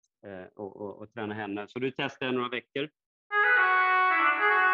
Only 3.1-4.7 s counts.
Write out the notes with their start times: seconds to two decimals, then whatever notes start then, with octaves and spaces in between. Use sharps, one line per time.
3.32 G#4
3.44 B4
3.57 F#4
4.10 E4
4.20 D4
4.40 G#4
4.50 F#4